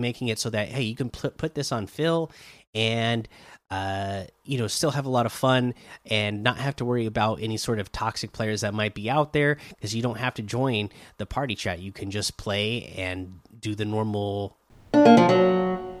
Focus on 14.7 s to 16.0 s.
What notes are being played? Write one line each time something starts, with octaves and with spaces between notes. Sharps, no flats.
D4
A#3
F3
F#3